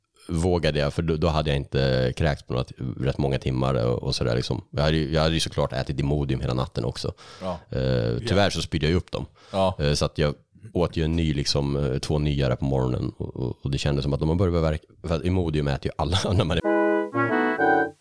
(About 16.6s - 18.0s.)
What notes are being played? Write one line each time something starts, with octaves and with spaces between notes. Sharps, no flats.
G#3 E4 B4
A#2 C#4
E3 A3 B3 D#4 E4 F#4
F#2 D3 E4 F#5 G5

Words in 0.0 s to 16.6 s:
vågade jag, för då, då hade jag inte kräkts på något, rätt många timmar och, och sådär liksom. Jag hade, jag hade ju såklart ätit Imodium hela natten också. Ja. Eh, tyvärr så spydde jag upp dem. Ja. Eh, så att jag åt ju en ny, liksom, eh, två nyare på morgonen och, och, och det kändes som att om man började verka, för att Imodium äter ju alla när man är